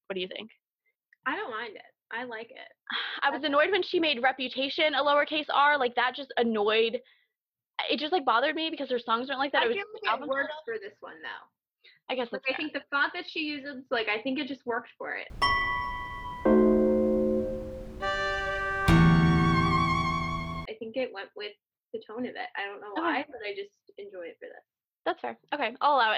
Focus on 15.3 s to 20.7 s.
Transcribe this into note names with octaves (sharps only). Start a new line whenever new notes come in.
B5 C#6 B6 G7
A3 D#4 F#4 C5
G4 D5
D1 E2 F#5 C#6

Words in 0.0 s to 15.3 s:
What do you think? I don't mind it. I like it. I was annoyed when she made Reputation a lowercase r. Like that just annoyed. It just like bothered me because her songs weren't like that. I it feel like it works for this one though. I guess like, I think the font that she uses, like I think it just worked for it.